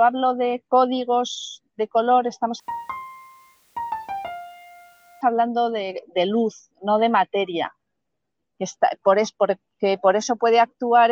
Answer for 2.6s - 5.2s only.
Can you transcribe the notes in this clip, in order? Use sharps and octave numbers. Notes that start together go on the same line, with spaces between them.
A#5
C6
A#5
A5
G5
F5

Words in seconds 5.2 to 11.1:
hablando de, luz, no de materia. Por, por eso puede actuar